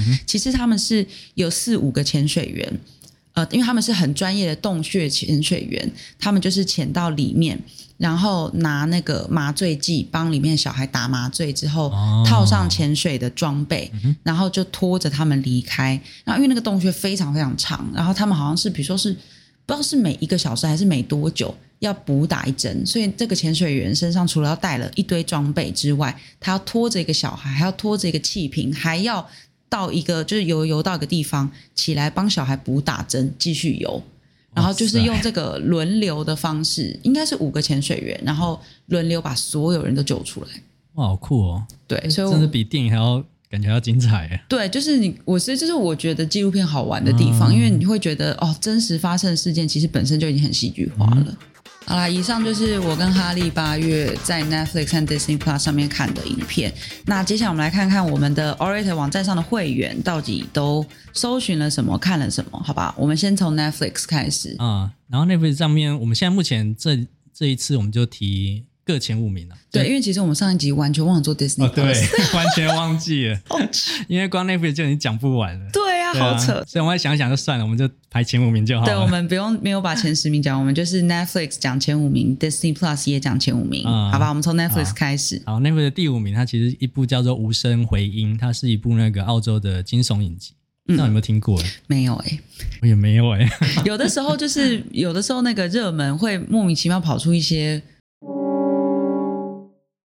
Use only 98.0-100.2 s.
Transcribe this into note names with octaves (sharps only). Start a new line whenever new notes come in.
D3 G3 C#4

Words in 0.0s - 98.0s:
嗯、其实他们是有四五个潜水员，呃，因为他们是很专业的洞穴潜水员，他们就是潜到里面。然后拿那个麻醉剂帮里面小孩打麻醉之后，套上潜水的装备，然后就拖着他们离开。然后因为那个洞穴非常非常长，然后他们好像是比如说是不知道是每一个小时还是每多久要补打一针，所以这个潜水员身上除了要带了一堆装备之外，他要拖着一个小孩，还要拖着一个气瓶，还要到一个就是游游到一个地方起来帮小孩补打针，继续游。然后就是用这个轮流的方式，应该是五个潜水员，然后轮流把所有人都救出来。哇，好酷哦！对，所以真的比电影还要感觉要精彩哎。对，就是你，我是，就是我觉得纪录片好玩的地方，嗯、因为你会觉得哦，真实发生的事件其实本身就已经很戏剧化了。嗯 好啦，以上就是我跟哈利八月在 Netflix 和 Disney Plus 上面看的影片。那接下来我们来看看我们的 Orator 网站上的会员到底都搜寻了什么，看了什么？好吧，我们先从 Netflix 开始啊。然后 Netflix 上面，我们现在目前这这一次我们就提各前五名了。对，因为其实我们上一集完全忘了做 Disney，哦，对，完全忘记了，因为光 Netflix 就已经讲不完了。对。好扯，所以我们想想就算了，我们就排前五名就好了。对，我们不用没有把前十名讲，我们就是 Netflix 讲前五名，Disney Plus 也讲前五名，嗯、好吧？我们从 Netflix 开始。好，Netflix 的第五名，它其实一部叫做《无声回音》，它是一部那个澳洲的惊悚影集，不知道有没有听过？没有哎、欸，我也没有哎、欸。有的时候就是有的时候那个热门会莫名其妙跑出一些。